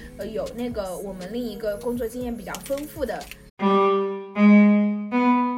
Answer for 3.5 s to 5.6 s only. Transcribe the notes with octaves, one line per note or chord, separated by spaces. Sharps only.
G3
G#3
B3